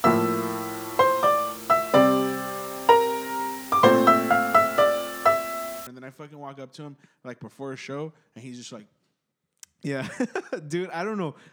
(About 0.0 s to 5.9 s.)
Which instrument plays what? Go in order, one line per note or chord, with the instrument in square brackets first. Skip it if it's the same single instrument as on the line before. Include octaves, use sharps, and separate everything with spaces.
[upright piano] A2 F3 A#3 E5 E6
C5 C6
D5 D6
E5 E6
C3 G3 C4 D5 D6
A#4 A#5
D6
A#2 A3 C4 C5 C6
E5 E6
F5 F6
E5 E6
D5 D6
E5 E6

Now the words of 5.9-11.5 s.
And then I fucking walk up to him like before a show, and he's just like, Yeah, dude, I don't know.